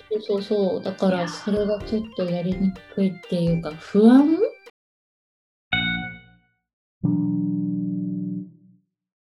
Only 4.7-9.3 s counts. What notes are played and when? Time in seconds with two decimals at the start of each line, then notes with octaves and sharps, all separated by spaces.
5.73 A#1 F#5
7.03 B2 E3 F#3 D4